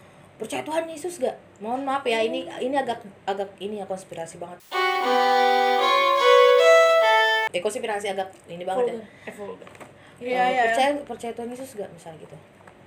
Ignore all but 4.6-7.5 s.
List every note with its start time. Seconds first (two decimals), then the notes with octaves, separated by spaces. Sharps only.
4.71 F#4 G4
5.02 B3 G4
5.80 F4 C#5
6.16 B4 C#5
6.58 E5
7.01 A4